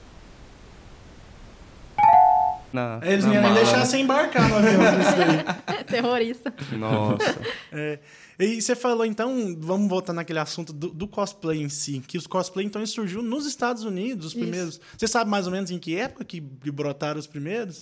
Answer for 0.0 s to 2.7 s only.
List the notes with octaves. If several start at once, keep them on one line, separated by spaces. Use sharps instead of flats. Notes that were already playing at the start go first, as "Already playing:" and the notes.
F5 F#5 G#5 A5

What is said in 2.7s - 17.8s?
na. Eles na não iam nem mala. deixar você embarcar no avião disso aí. Terrorista. Nossa. É. E você falou, então, vamos voltar naquele assunto do, do cosplay em si. Que os cosplay, então, surgiu nos Estados Unidos, os Isso. primeiros. Você sabe mais ou menos em que época que, brotaram os primeiros?